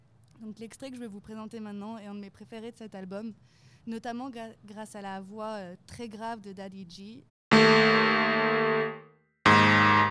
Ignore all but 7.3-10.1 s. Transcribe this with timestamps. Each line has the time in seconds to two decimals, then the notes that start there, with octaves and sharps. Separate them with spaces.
7.51 D#2 A3
9.45 D#2 G#2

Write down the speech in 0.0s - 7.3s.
Donc l'extrait que je vais vous présenter maintenant est un de mes préférés de cet album, notamment grâce à la voix euh, très grave de Daddy G.